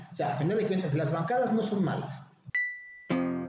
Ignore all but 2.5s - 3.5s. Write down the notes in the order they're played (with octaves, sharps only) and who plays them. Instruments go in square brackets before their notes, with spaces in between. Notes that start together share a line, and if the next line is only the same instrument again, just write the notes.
[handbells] B6
[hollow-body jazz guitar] F2 C3 F3